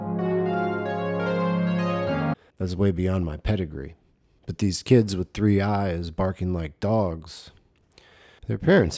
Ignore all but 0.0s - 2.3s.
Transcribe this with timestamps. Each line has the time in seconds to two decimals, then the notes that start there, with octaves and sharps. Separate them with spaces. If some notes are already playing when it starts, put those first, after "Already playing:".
Already playing: G#2 F3 G#3 C#4
0.19 F#4
0.46 F5
0.85 C#5
1.19 A#4
1.26 C5
1.67 C#5
1.79 D#5
1.90 C#5
2.07 F2 D#3 A#3 C#4 F5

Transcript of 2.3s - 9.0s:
That's way beyond my pedigree. But these kids with three eyes barking like dogs, their parents